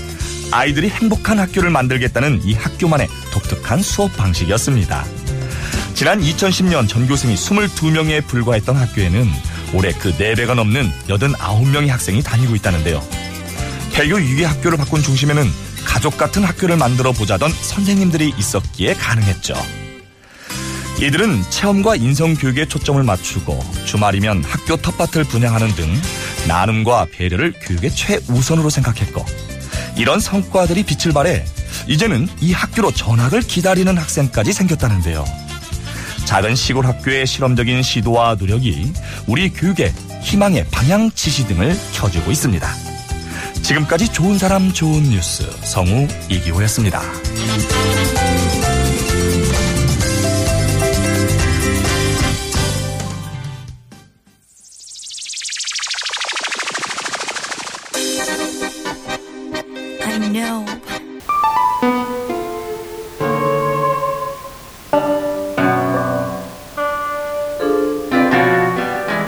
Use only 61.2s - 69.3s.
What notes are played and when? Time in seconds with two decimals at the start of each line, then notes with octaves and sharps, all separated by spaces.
61.29 D6
61.44 A5
61.56 B5
61.82 B3
62.30 F4 A4
63.21 D3 D#3 A#3 A4 C#5 C6
64.93 G3 D4
65.57 F#2 B2
65.94 C4 D5
66.77 D4
67.60 F3 D4 G#4 A4
68.11 C4 F4 B4 D5
68.31 B2 F3 F#4 C#5
68.76 G3 B3
69.08 E3 F3 G#3